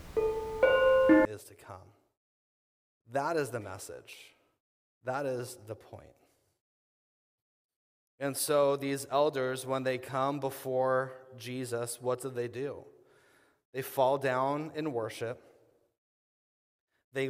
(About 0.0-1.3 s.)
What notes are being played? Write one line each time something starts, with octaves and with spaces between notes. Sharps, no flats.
A4
C5
D#4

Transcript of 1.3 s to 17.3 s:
is to come. That is the message. That is the point. And so these elders, when they come before Jesus, what do they do? They fall down in worship. They